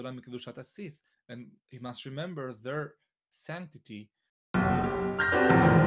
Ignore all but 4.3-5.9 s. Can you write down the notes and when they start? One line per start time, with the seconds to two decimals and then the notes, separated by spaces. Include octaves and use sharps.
4.54 F#1 B1
4.84 G4
5.19 F6 G6 A#6
5.32 C4 F#4 G4 A4 B4 D5
5.49 A#1 E2 A2
5.63 A#2 D#3 F3 G#3